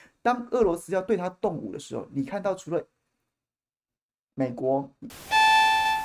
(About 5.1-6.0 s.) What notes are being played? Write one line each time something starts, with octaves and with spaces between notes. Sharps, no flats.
G5 A5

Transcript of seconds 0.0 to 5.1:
当俄罗斯要对他动武的时候，你看到除了美国，